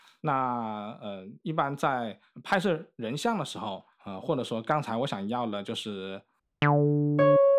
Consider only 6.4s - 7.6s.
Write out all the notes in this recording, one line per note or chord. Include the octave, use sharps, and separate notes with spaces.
D3
C#5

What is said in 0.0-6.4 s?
那呃，一般在拍摄人像的时候，呃，或者说刚才我想要的就是